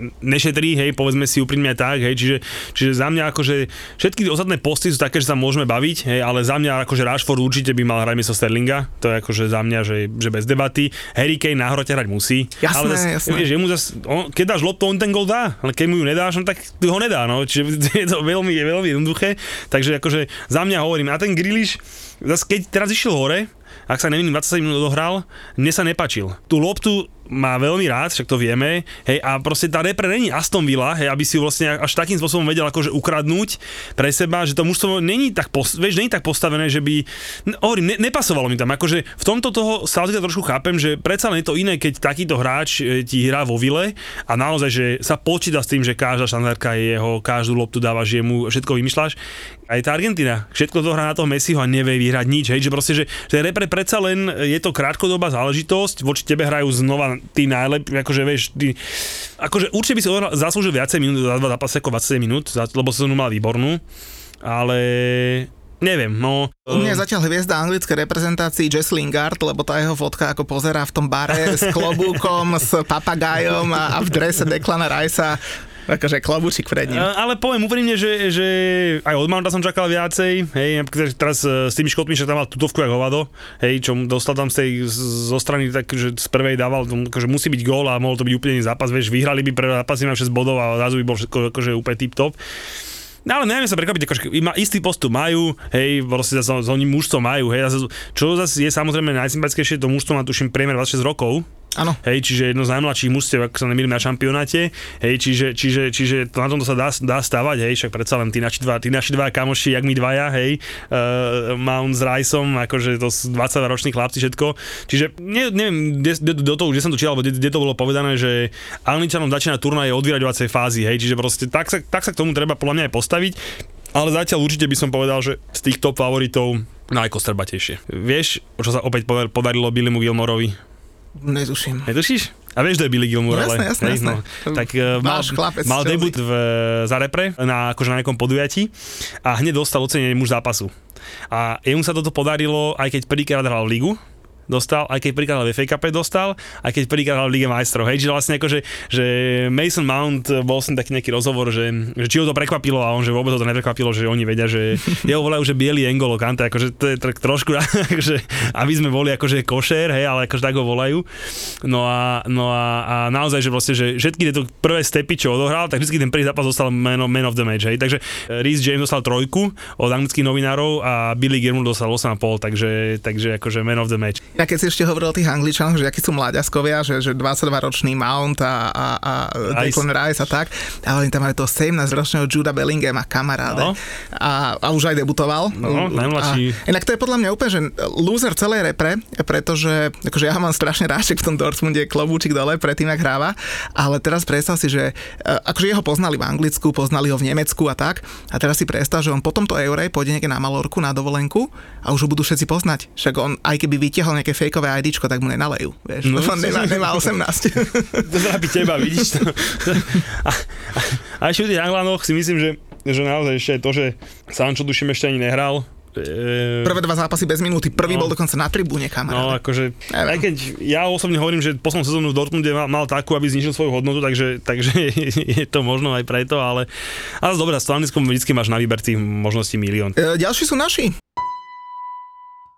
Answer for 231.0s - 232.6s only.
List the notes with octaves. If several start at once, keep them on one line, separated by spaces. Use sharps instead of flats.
B5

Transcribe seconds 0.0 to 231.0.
nešetrí, hej, povedzme si úprimne tak, hej, čiže, čiže za mňa akože všetky ostatné posty sú také, že sa môžeme baviť, hej, ale za mňa akože Rashford určite by mal hrať miesto Sterlinga, to je akože za mňa, že, že bez debaty. Harry Kane na hrote hrať musí. Jasné, ale zas, jasné. Vieš, mu zas, on, keď dáš loptu, on ten gol dá, ale keď mu ju nedáš, no tak ho nedá, no, čiže je to veľmi, je veľmi jednoduché, takže akože za mňa hovorím, a ten Griliš, zase keď teraz išiel hore, ak sa neviem, 27 minút odohral, mne sa nepačil. Tú loptu má veľmi rád, však to vieme, hej, a proste tá repre není Aston Villa, hej, aby si vlastne až takým spôsobom vedel akože ukradnúť pre seba, že to mužstvo není tak, pos, vieš, není tak postavené, že by, no, hovorím, ne, nepasovalo mi tam, akože v tomto toho Southgate trošku chápem, že predsa len je to iné, keď takýto hráč e, ti hrá vo Ville a naozaj, že sa počíta s tým, že každá štandardka je jeho, každú loptu dávaš jemu, všetko vymýšľaš. Aj tá Argentina, všetko to hrá na toho Messiho a nevie vyhrať nič, hej, že proste, že, že repre predsa len je to krátkodobá záležitosť, voči tebe hrajú znova tí najlepší, akože vieš, ty, akože určite by si zaslúžil viacej minút za dva zápasy ako 27 minút, lebo sezónu mal výbornú, ale neviem, no. U mňa zatiaľ hviezda anglickej reprezentácii Jess Lingard, lebo tá jeho fotka ako pozerá v tom bare s klobúkom, s papagajom a, a v drese Declana Ricea. Akože klobúčik pred ním. Ale poviem úprimne, že, že aj od Mounta som čakal viacej, hej, teraz e, s tými škotmi, že tam mal tutovku jak hovado, hej, čo dostal tam z tej, zo strany, tak, že z prvej dával, tomu, akože musí byť gól a mohol to byť úplne zápas, vieš, vyhrali by pre zápasy na 6 bodov a zrazu by bol všetko akože úplne tip-top. No ale neviem sa prekvapiť, akože istý postup majú, hej, proste zase oni mužstvo majú, hej, zase, čo zase je samozrejme najsympatickejšie, to mužstvo má tuším priemer 26 rokov, Áno. Hej, čiže jedno z najmladších mužstiev, ak sa nemýlim na šampionáte. Hej, čiže, čiže, čiže to na tomto sa dá, dá stavať, hej, však predsa len tí naši dva, tí naši dva kamoši, jak my dvaja, hej, uh, Mount s Riceom, akože to sú 20 roční chlapci, všetko. Čiže ne, neviem, kde, do toho, kde som to čítal, alebo kde, kde to bolo povedané, že Angličanom začína turnaj od vyraďovacej fázy, hej, čiže proste tak sa, tak sa k tomu treba podľa mňa aj postaviť. Ale zatiaľ určite by som povedal, že z tých top favoritov najkostrbatejšie. Vieš, čo sa opäť podar- podarilo Billymu Gilmorovi? Netuším. Netušíš? A vieš, to je Billy Gilmour, Jasné, ale... jasné, hej, jasné. Tak uh, mal, chlapec mal debut v, za repre na, akože na nejakom podujatí a hneď dostal ocenenie muž zápasu. A jemu sa toto podarilo, aj keď prvýkrát hral ligu, dostal, aj keď hral v FA Cup dostal, aj keď hral v Lige majstrov. Hej, že vlastne akože, že Mason Mount bol som taký nejaký rozhovor, že, že či ho to prekvapilo a on, že vôbec ho to neprekvapilo, že oni vedia, že jeho volajú, že biely Engolo Kante, akože to je tak trošku, akože, aby sme boli akože košer, hej, ale akože tak ho volajú. No a, no a, a naozaj, že vlastne, že všetky tieto prvé stepy, čo odohral, tak vždy ten prvý zápas dostal man man of the match, hej. Takže Rhys James dostal trojku od anglických novinárov a Billy Gilmour dostal 8,5, takže, takže akože man of the match. Ja keď si ešte hovoril o tých Angličanoch, že akí sú mláďaskovia, že, že 22-ročný Mount a, a, a. Declan Rice a tak, ale oni tam majú toho 17-ročného Juda Bellinghama, kamaráde. No. A, a už aj debutoval. No, najmladší. A, inak to je podľa mňa úplne, že loser celej repre, pretože akože ja ho mám strašne ráček v tom Dortmunde, klobúčik dole pred tým, ak hráva, ale teraz predstav si, že e, akože jeho poznali v Anglicku, poznali ho v Nemecku a tak, a teraz si predstav, že on po tomto eure pôjde niekde na Malorku na dovolenku a už ho budú všetci poznať. Však on, aj keby vytiahol nejaké fejkové IDčko, tak mu nenalejú, vieš, No, on nemá, nemá 18. To trápi teba, vidíš to. A, a, a ešte v tých Anglánoch si myslím, že, že naozaj ešte to, že Sancho tuším ešte ani nehral. E, Prvé dva zápasy bez minúty, prvý No. bol dokonca na tribúne, No kamaráde. akože, Neviem. aj keď ja osobne hovorím, že poslednú sezónu v Dortmunde mal, mal takú, aby znižil svoju hodnotu, takže, takže je to možno aj preto, ale, ale dobre, s Anglickom vždy máš na výber tých možností milión. E, ďalší sú naši.